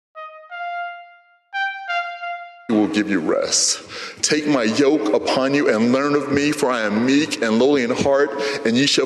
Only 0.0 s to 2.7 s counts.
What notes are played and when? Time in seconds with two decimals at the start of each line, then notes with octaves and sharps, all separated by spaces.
0.16 D#5
0.51 F5
1.54 G5
1.88 F5
2.22 F5